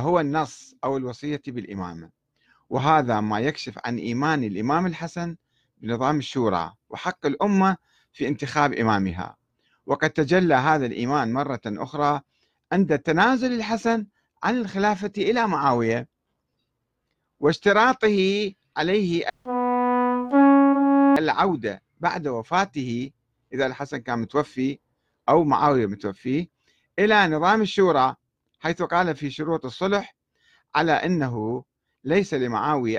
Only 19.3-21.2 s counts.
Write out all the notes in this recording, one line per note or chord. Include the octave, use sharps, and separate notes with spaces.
B3
C#4
C#4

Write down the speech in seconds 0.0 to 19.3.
هو النص أو الوصية بالإمامة. وهذا ما يكشف عن إيمان الإمام الحسن بنظام الشورى وحق الأمة في انتخاب إمامها. وقد تجلى هذا الإيمان مرة أخرى عند تنازل الحسن عن الخلافة إلى معاوية واشتراطه عليه